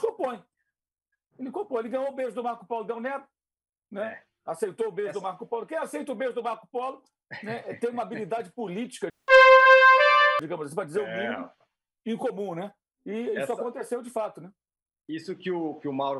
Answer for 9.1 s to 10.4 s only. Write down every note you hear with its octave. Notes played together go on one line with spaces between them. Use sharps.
C5
C5
D5